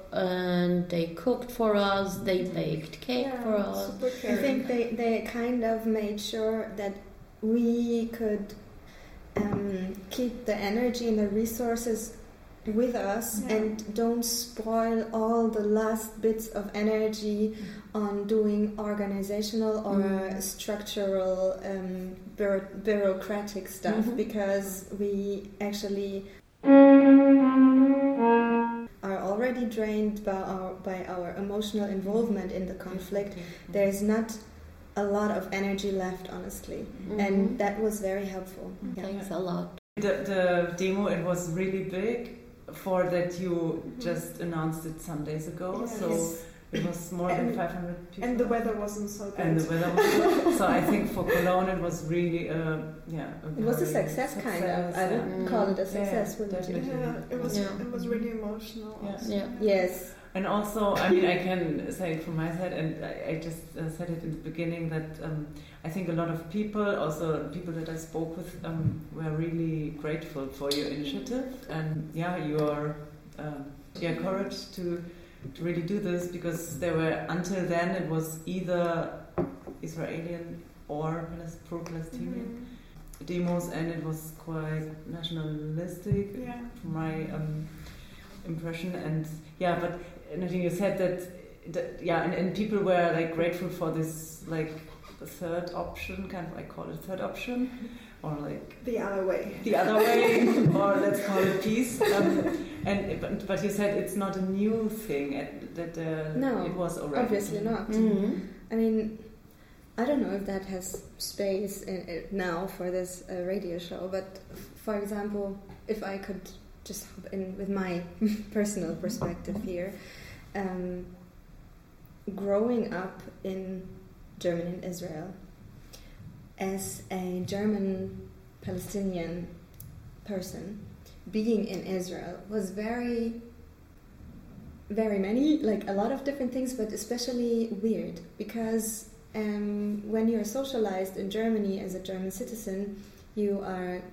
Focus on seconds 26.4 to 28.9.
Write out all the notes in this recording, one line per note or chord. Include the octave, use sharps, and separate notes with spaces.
C#4
C#4
C4
C#4
A#3